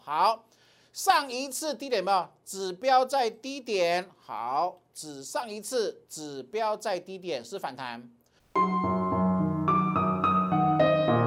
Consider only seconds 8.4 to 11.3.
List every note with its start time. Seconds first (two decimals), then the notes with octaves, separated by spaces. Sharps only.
8.56 F#3 C6
8.83 F#2
9.12 F#2
9.39 D#3
9.68 F#3 D6
9.95 F#2 D#6
10.23 F#2 D#6
10.52 D#3 F#5
10.80 C4 D#5
11.08 A#2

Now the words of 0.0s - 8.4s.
好，上一次低点没有？指标在低点，好，只上一次指标在低点是反弹。